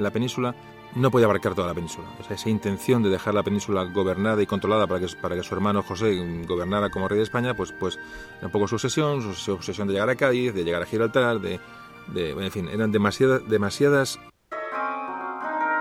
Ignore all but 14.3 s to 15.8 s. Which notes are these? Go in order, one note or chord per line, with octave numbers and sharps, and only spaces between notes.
A4 C#5 D#5 E5
C4 C#4 D6 D#6
F#3
F5
C4 D4 D#4
A#4